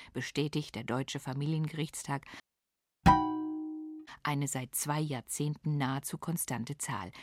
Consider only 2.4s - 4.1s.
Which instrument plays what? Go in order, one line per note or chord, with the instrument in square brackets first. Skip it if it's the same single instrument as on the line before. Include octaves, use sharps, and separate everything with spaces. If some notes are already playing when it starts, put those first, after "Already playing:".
[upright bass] D#4 [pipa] F#4 G5 B5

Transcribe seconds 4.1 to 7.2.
eine seit zwei Jahrzehnten nahezu konstante Zahl.